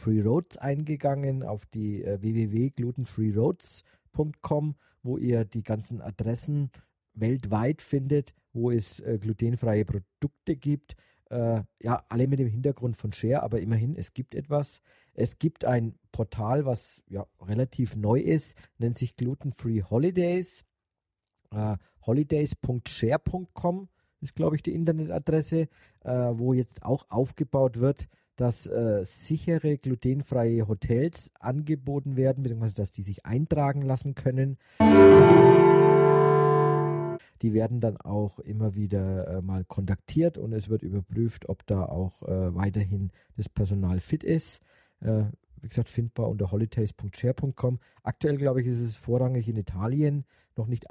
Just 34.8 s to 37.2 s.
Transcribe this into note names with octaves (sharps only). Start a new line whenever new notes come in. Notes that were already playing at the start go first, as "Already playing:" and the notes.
Already playing: G2 A3
G3
D3 F3
C3
A2
C3 F3
D3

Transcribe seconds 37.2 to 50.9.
Die werden dann auch immer wieder äh, mal kontaktiert und es wird überprüft, ob da auch äh, weiterhin das Personal fit ist. Äh, wie gesagt, findbar unter holidays.share.com. Aktuell, glaube ich, ist es vorrangig in Italien, noch nicht